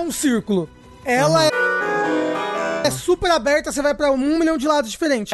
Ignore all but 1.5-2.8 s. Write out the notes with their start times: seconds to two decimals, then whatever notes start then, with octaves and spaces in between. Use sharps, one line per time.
1.51 F#3 D4 A#4 B4
1.80 E2 D#3 F3 C#4 G#4
2.03 B2 E3 C4 D#4
2.34 G3 D4 G#4 D#5
2.53 E2 G2 G3 D5 E5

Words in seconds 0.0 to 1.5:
um círculo. Ela uhum.